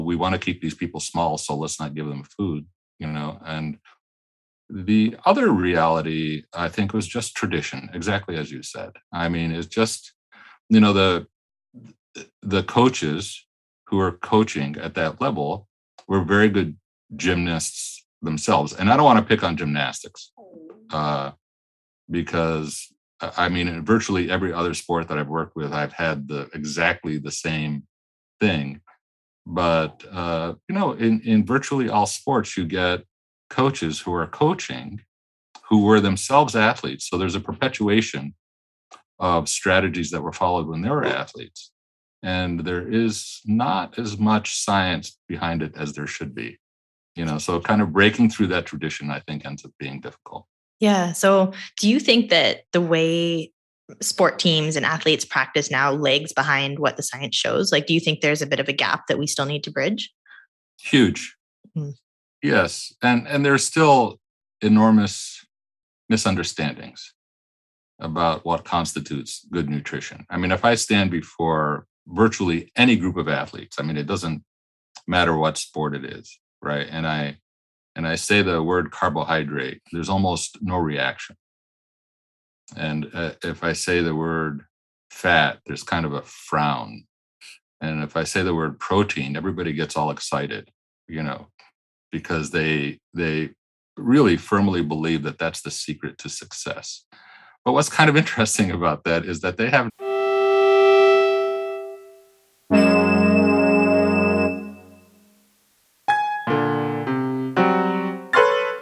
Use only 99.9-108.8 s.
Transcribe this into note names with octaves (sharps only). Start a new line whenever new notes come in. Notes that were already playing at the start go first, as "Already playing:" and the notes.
G4 E5
F#2 G#3 E7
G#5 G#6
A#2 D3
C3
F#3 G3 C4 F#4
A4 B4 C#5 C6 F6 A6